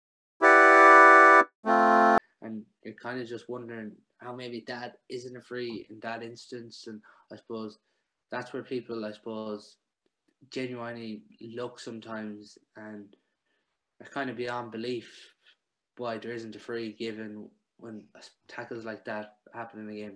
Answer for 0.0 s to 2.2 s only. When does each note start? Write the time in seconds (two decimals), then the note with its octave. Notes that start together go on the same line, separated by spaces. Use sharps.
0.41 E4 G4 B4 D5 F#5
1.65 A3 C4 F4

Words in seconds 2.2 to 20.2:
and you're kind of just wondering how maybe that isn't a free in that instance, and I suppose that's where people, I suppose, genuinely look sometimes and are kind of beyond belief why there isn't a free given when tackles like that happen in the game.